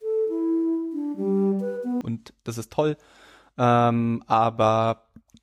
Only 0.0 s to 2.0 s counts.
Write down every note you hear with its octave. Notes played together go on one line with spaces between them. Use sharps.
A4
E4
D4
G3
B4
B3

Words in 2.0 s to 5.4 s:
und das ist toll. Ähm, aber